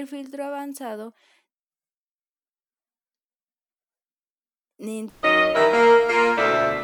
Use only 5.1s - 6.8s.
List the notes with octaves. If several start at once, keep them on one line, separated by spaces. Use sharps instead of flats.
F#2 D#3 C#5 D#5
D#3 E3 G3 E4 A#4
A#3 A#4
A#3 F4 A#4
D2 B2 A3 C5 D5 E5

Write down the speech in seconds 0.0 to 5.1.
el filtro avanzado en